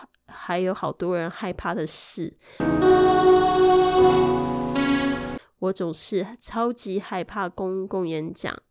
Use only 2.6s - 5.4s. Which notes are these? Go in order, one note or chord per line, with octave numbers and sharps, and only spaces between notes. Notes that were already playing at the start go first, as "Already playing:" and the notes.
Already playing: E2 C#3 G#3 D#4
F#4
E2 C#3 F#3 B3
C#4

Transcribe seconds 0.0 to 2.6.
还有好多人害怕的事，